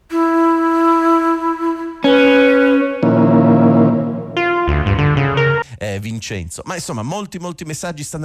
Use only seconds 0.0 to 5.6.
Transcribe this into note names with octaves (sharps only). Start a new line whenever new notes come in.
E4
C#4 B4
A#2 D#3 F3 A#3 C#4 E4
F4
D2
G2
D3
C#3
A#4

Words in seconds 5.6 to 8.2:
eh, Vincenzo. Ma insomma, molti, molti messaggi stanno